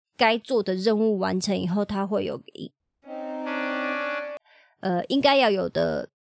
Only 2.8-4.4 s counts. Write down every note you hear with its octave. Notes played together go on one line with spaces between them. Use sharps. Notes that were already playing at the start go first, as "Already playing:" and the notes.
C4 C#4 D#4
C#4 D4 D5